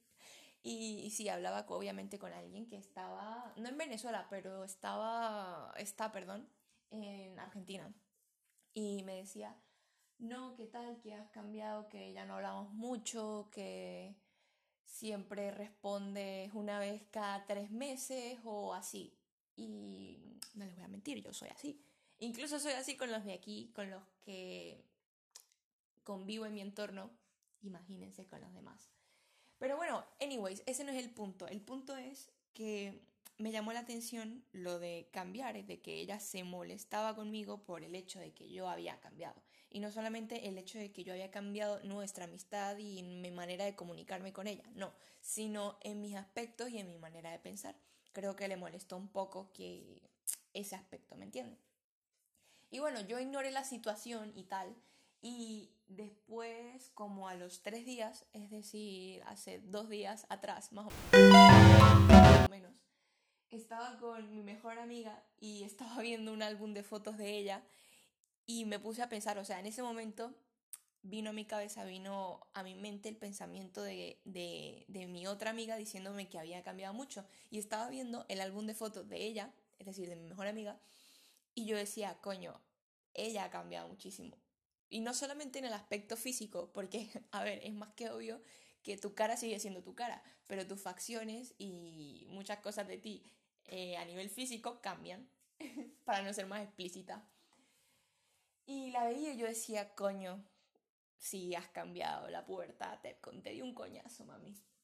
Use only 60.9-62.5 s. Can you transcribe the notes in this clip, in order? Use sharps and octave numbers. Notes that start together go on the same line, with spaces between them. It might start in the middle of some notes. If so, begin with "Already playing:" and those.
G3 G4 B4
F5 B5
F#2 A2 C3
C6 C#6 E6
D2 G3 E5 F#5
E2 C3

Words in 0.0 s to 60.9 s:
Y, sí, hablaba obviamente con alguien que estaba, no en Venezuela, pero estaba, está, perdón, en Argentina. Y me decía, no, ¿qué tal? Que has cambiado, que ya no hablamos mucho, que siempre respondes una vez cada tres meses o así. Y no les voy a mentir, yo soy así. Incluso soy así con los de aquí, con los que convivo en mi entorno, imagínense con los demás. Pero bueno, anyways, ese no es el punto. El punto es que me llamó la atención lo de cambiar, de que ella se molestaba conmigo por el hecho de que yo había cambiado. Y no solamente el hecho de que yo había cambiado nuestra amistad y mi manera de comunicarme con ella, no, sino en mis aspectos y en mi manera de pensar. Creo que le molestó un poco que ese aspecto, ¿me entienden? Y bueno, yo ignoré la situación y tal, y después, como a los tres días, es decir, hace dos días atrás más o